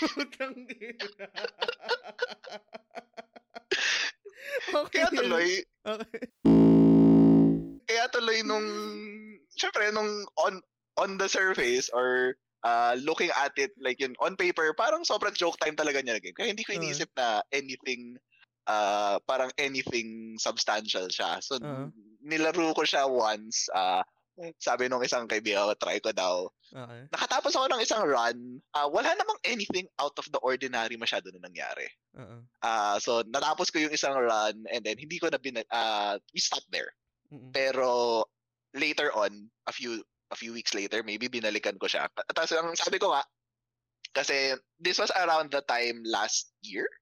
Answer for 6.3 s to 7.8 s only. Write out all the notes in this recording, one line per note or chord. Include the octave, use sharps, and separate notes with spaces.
A1